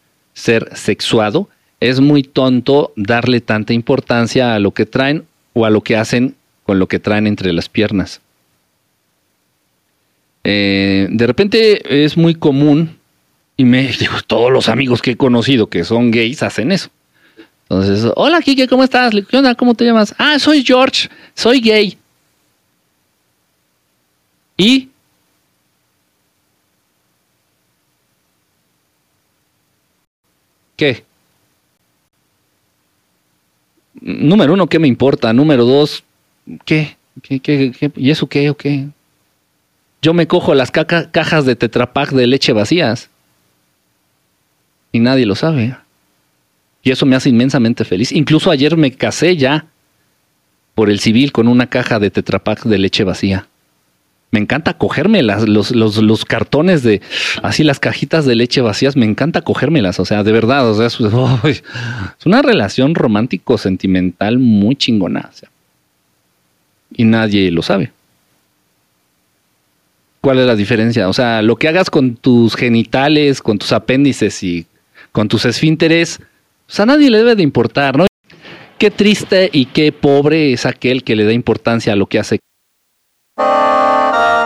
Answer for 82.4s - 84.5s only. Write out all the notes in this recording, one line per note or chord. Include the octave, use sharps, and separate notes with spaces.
A3 C4 D4 D5 D#5
A#3 D#4 F5 A#5 F6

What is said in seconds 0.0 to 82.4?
ser sexuado. Es muy tonto darle tanta importancia a lo que traen o a lo que hacen con lo que traen entre las piernas. Eh, de repente es muy común, y me digo, todos los amigos que he conocido que son gays hacen eso. Entonces, hola Kike, ¿cómo estás? ¿Qué onda? ¿Cómo te llamas? Ah, soy George, soy gay. ¿Y? ¿Qué? Número uno, ¿qué me importa? Número dos, ¿qué? ¿Qué, qué, qué? y eso qué o qué? Yo me cojo las cajas de tetrapack de leche vacías. Y nadie lo sabe. Y eso me hace inmensamente feliz. Incluso ayer me casé ya por el civil con una caja de tetrapack de leche vacía. Me encanta cogerme las, los, los, los, cartones de, así las cajitas de leche vacías, me encanta cogérmelas, o sea, de verdad, o sea, es, una relación romántico-sentimental muy chingona. y nadie lo sabe. ¿Cuál es la diferencia? O sea, lo que hagas con tus genitales, con tus apéndices y con tus esfínteres, pues a nadie le debe de importar, ¿no? Qué triste y qué pobre es aquel que le da importancia a lo que hace